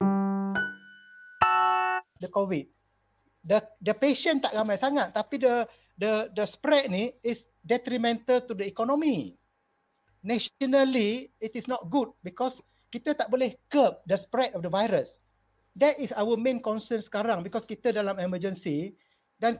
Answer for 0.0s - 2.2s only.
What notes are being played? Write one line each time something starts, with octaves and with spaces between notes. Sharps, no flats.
G3
F#6
F#4 A5 E6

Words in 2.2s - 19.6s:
the covid. The the patient tak ramai sangat tapi the the the spread ni is detrimental to the economy. Nationally it is not good because kita tak boleh curb the spread of the virus. That is our main concern sekarang because kita dalam emergency dan